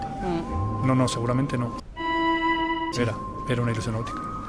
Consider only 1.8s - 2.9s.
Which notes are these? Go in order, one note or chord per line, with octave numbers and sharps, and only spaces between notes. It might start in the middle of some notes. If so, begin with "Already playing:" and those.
E4 B5